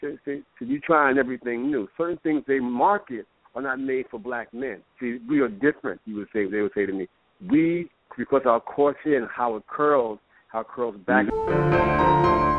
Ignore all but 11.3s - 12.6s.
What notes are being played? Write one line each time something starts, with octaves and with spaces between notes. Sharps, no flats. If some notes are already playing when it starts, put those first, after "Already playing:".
Already playing: A4
D3 F3
D2 C5
D3 F3 A#5
D2 C6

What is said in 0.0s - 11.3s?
So, so, so you trying everything new. Certain things they market are not made for black men. See, we are different. You would say they would say to me, we because our coarse hair and how it curls, how it curls back mm-hmm.